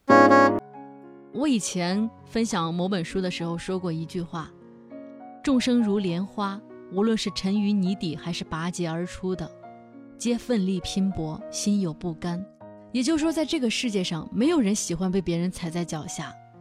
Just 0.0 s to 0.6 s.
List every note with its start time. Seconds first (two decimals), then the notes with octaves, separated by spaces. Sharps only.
0.09 G#2 G#3 B3 C#4 D4 F4
0.30 C#4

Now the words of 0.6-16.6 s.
我以前分享某本书的时候说过一句话：“众生如莲花，无论是沉于泥底还是拔节而出的，皆奋力拼搏，心有不甘。”也就是说，在这个世界上，没有人喜欢被别人踩在脚下，